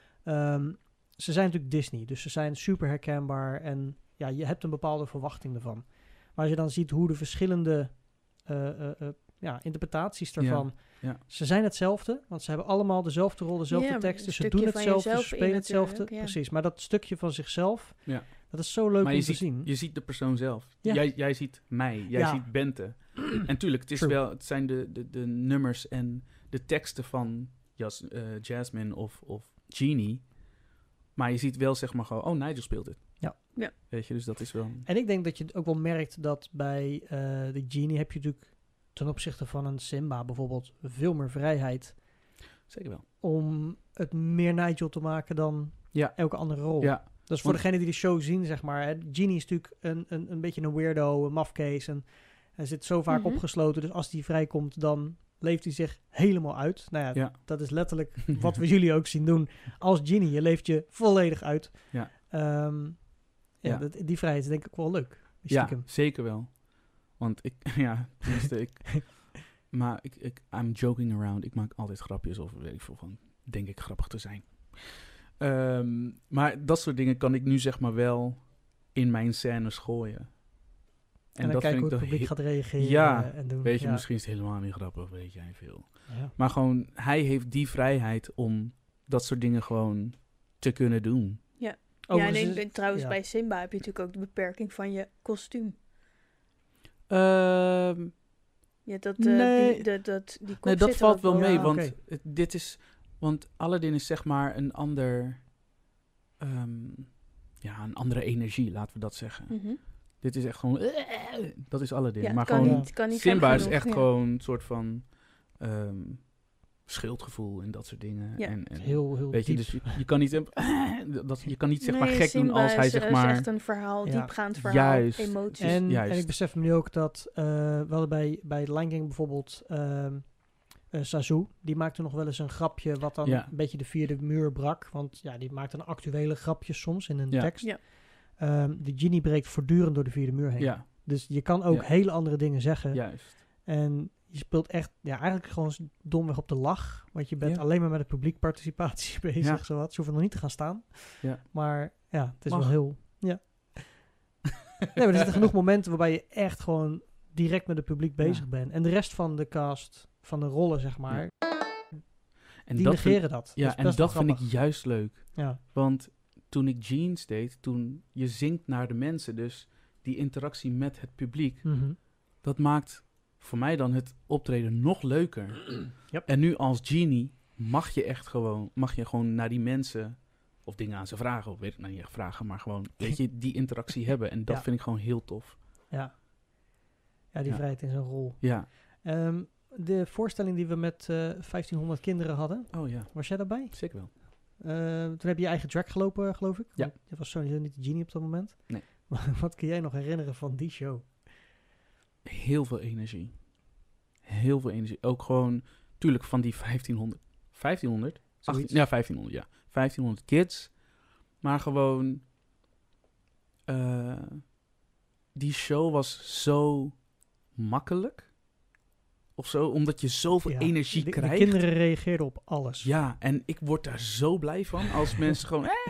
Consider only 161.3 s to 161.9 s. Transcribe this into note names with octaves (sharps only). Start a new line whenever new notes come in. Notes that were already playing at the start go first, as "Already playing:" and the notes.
E4
D#4
A4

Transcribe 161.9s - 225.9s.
die En dat vind, negeren dat. ja, en dat vind ik juist leuk. Ja, Want toen ik Jeans deed, toen je zingt naar de mensen, dus die interactie met het publiek, Mhm. dat maakt voor mij dan het optreden nog leuker. Yep. En nu als genie mag je echt gewoon, mag je gewoon naar die mensen of dingen aan ze vragen, of weet ik nou niet echt vragen, maar gewoon, weet je, die interactie hebben. En dat Ja. vind ik gewoon heel tof. ja. Ja, die Ja. vrijheid in zijn rol. Ja. Ehm, de voorstelling die we met eh 1500 kinderen hadden, Oh ja, was jij daarbij? zeker wel. Eh, toen heb je je eigen track gelopen, geloof ik. Ja. Je was sowieso niet de genie op dat moment. Nee. Maar wat kun jij nog herinneren van die show? Heel veel energie. heel veel energie. Ook gewoon, tuurlijk, van die 1500. 1500? 18, Zoiets. ja, 1500, ja. 1500 kids. Maar gewoon. eh, die show was zo makkelijk. Of zo, omdat je zoveel Ja, energie de, de krijgt. kinderen reageerden op alles. Ja, en ik word daar zo blij van als mensen gewoon,